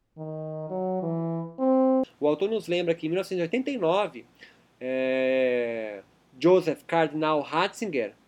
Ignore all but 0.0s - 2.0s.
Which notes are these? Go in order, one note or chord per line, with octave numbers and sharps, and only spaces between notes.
D#3
F#3
E3
C4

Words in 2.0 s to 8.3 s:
o autor nos lembra que em 1989, é, Joseph Cardinal Ratzinger,